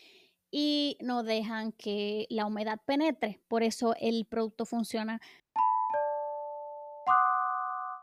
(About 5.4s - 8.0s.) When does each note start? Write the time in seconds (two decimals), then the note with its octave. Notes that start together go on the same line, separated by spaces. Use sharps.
5.56 A5 B5
5.90 D5 A5
7.07 F#5 C6 D6 D#6 F#6